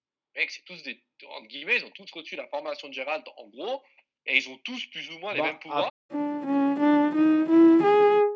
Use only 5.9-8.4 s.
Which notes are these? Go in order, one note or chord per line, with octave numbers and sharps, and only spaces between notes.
D4
C#4
D4
D#4
E4
G#4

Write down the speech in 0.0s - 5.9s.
Les mecs, c'est tous des. Entre guillemets, ils ont tous reçu la formation de Gérald, en gros, et ils ont tous plus ou moins les bah, mêmes pouvoirs.